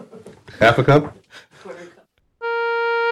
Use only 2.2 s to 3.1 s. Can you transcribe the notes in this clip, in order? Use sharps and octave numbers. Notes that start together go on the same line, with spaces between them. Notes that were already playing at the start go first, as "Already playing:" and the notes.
A#4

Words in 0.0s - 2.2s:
Half a cup. Quarter cup.